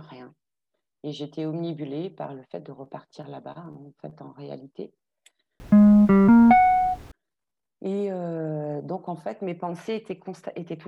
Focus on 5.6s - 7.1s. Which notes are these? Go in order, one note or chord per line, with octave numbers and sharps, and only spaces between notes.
G#3
G3
A#3
F#5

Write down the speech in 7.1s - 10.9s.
Et euh, donc, en fait, mes pensées étaient, étaient tout